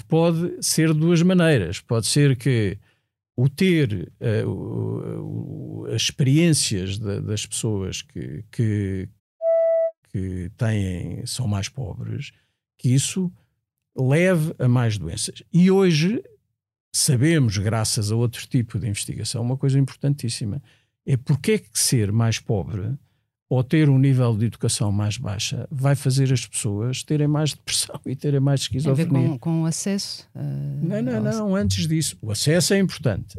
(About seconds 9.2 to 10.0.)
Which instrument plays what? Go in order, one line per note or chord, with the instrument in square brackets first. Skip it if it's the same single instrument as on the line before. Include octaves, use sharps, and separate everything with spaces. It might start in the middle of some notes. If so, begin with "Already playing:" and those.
[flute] E5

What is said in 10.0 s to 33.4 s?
que têm, são mais pobres, que isso leve a mais doenças. E hoje sabemos, graças a outro tipo de investigação, uma coisa importantíssima. É porque é que ser mais pobre ou ter um nível de educação mais baixa vai fazer as pessoas terem mais depressão e terem mais esquizofrenia. Tem a ver com, com o acesso? Uh, não, não, não, antes disso. O acesso é importante,